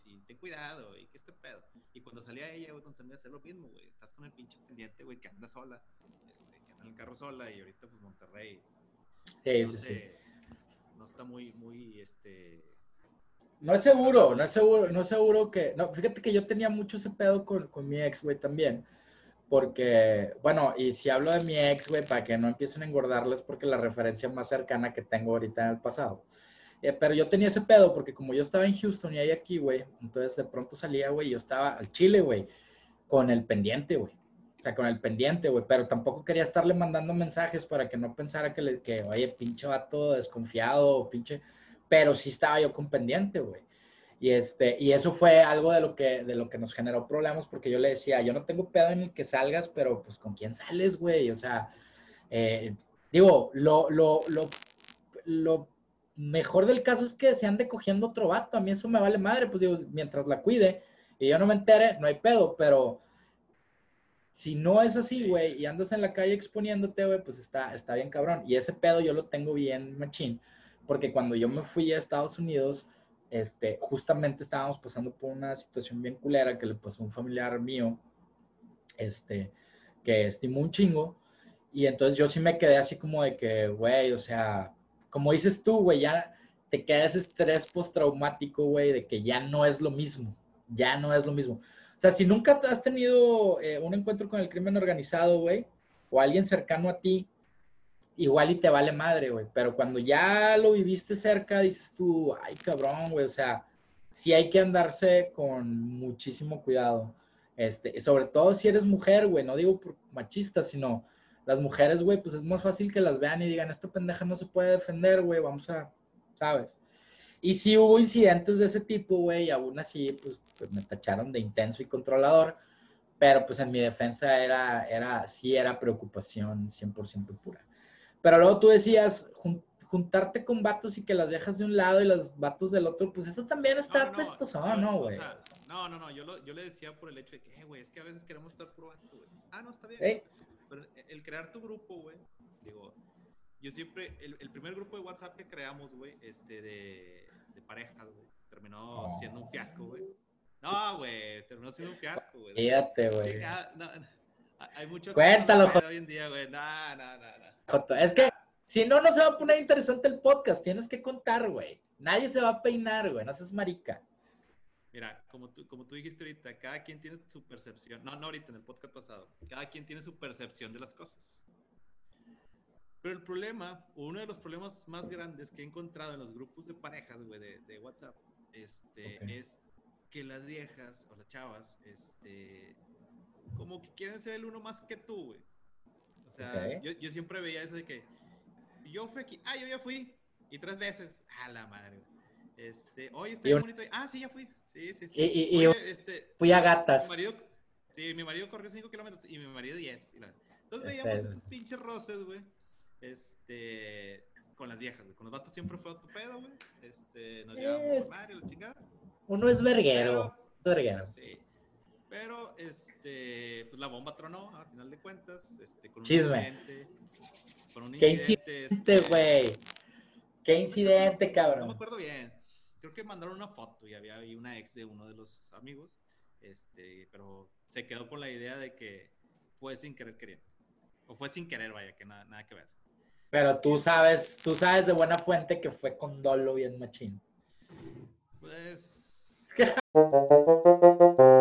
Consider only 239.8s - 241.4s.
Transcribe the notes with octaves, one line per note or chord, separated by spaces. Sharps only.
D#3
C#3
D3
E3
F3
F3
F3
C3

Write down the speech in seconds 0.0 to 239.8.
Y ten cuidado, y ¿qué este pedo? Y cuando salía ella, güey, cuando salía a hacer lo mismo, güey. Estás con el pinche pendiente, güey, que anda sola, este, que anda en el carro sola, y ahorita, pues, Monterrey. Sí, sí, sí. No está muy, muy, este... No es seguro, no es seguro, no es seguro que... No, fíjate que yo tenía mucho ese pedo con, con mi ex, güey, también porque, bueno, y si hablo de mi ex, güey, para que no empiecen a engordarles, porque la referencia más cercana que tengo ahorita en el pasado. Eh, pero yo tenía ese pedo, porque como yo estaba en Houston y ahí aquí, güey, entonces de pronto salía, güey, yo estaba al Chile, güey, con el pendiente, güey. O sea, con el pendiente, güey, pero tampoco quería estarle mandando mensajes para que no pensara que, le, que oye, pinche vato desconfiado, pinche, pero sí estaba yo con pendiente, güey. Y, este, y eso fue algo de lo, que, de lo que nos generó problemas porque yo le decía, yo no tengo pedo en el que salgas, pero pues con quién sales, güey. O sea, eh, digo, lo, lo, lo, lo, mejor del caso es que se ande cogiendo otro vato. A mí eso me vale madre, pues digo, mientras la cuide y yo no me entere, no hay pedo, pero si no es así, güey, y andas en la calle exponiéndote, güey, pues está, está bien cabrón. Y ese pedo yo lo tengo bien machín, porque cuando yo me fui a Estados Unidos, este, justamente estábamos pasando por una situación bien culera que le pasó a un familiar mío, este, que estimó un chingo, y entonces yo sí me quedé así como de que, güey, o sea, como dices tú, güey, ya te queda ese estrés postraumático, güey, de que ya no es lo mismo, ya no es lo mismo. O sea, si nunca has tenido eh, un encuentro con el crimen organizado, güey, o alguien cercano a ti, igual y te vale madre, güey. Pero cuando ya lo viviste cerca, dices tú, ay, cabrón, güey, o sea, sí hay que andarse con muchísimo cuidado. Este, sobre todo si eres mujer, güey, no digo por machista, sino las mujeres, güey, pues es más fácil que las vean y digan, esta pendeja no se puede defender, güey, vamos a, ¿sabes? Y sí hubo incidentes de ese tipo, güey, y aún así, pues, pues, me tacharon de intenso y controlador, pero pues en mi defensa era, era, sí era preocupación 100% pura. Pero luego tú decías, juntarte con vatos y que las viejas de un lado y los vatos del otro, pues eso también está no, ¿no, güey? no, no, no, yo, lo, yo le decía por el hecho de que, eh, güey, es que a veces queremos estar probando, güey. Ah, no, está bien. Pero el crear tu grupo, güey, digo, yo siempre, el, el, primer grupo de WhatsApp que creamos, güey, este, de, de parejas, güey, terminó siendo un fiasco, güey. No, güey, terminó siendo un fiasco, güey. Fíjate, güey. hay mucho Cuéntalo, hoy en día, güey. No, no, no, Es que si no, no se va a poner interesante el podcast. Tienes que contar, güey. Nadie se va a peinar, güey. No seas marica. Mira, como tú, como tú dijiste ahorita, cada quien tiene su percepción. No, no ahorita, en el podcast pasado. Cada quien tiene su percepción de las cosas. Pero el problema, uno de los problemas más grandes que he encontrado en los grupos de parejas, güey, de, de, WhatsApp, este, es que las viejas o las chavas, este, como que quieren ser el uno más que tú, güey. O sea, yo, yo, siempre veía eso de que yo fui aquí, ah, yo ya fui, y tres veces, a la madre, Este, oye, está bonito. Ah, sí, ya fui. Sí, sí, sí. Y, y, este, fui a gatas. Mi marido, sí, mi marido corrió 5 kilómetros y mi marido 10. Entonces veíamos esos pinches roces, güey. Este, con las viejas, güey. Con los vatos siempre fue otro pedo, güey. Este, nos llevamos a Mario, la chingada. Uno es verguero. Pero, verguero. Sí. Pero, este, pues la bomba tronó, al final de cuentas, este, con un Chisme. incidente. Con un ¿Qué incidente, este, güey? ¿Qué incidente, cabrón? No me acuerdo bien. Creo que mandaron una foto y había ahí una ex de uno de los amigos. Este, pero se quedó con la idea de que fue sin querer queriendo. O fue sin querer, vaya, que nada, nada que ver. Pero tú sabes, tú sabes de buena fuente que fue con dolo bien machín. Pues.